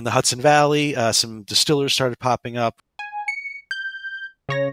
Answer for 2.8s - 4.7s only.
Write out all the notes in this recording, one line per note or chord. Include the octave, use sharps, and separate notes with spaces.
G#5
C#7
G6
C#3 C#5 A#6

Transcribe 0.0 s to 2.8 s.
the Hudson Valley, uh, some distillers started popping up.